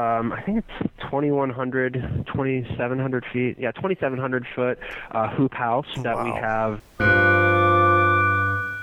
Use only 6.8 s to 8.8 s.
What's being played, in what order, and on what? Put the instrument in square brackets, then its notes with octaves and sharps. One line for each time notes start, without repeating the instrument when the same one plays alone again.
[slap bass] G2 [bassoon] F3 [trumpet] D6 [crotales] F#6 D7